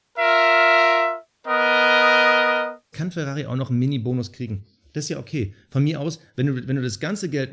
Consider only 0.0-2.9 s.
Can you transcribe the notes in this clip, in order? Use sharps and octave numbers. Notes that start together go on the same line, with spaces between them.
F4 A#4 E5
B3 A#4 D#5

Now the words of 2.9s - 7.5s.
kann Ferrari auch noch einen Mini-Bonus kriegen. Das ist ja okay. Von mir aus, wenn du, wenn du das ganze Geld